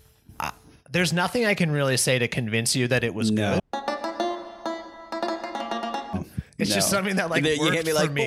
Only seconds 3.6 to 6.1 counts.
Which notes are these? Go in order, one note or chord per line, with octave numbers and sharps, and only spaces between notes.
C#4
D4
E4
F4
E4
E4
F4
E4
F4
C#4
A#3
A#3
A#3
C#4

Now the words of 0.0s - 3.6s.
I, there's nothing I can really say to convince you that it was No.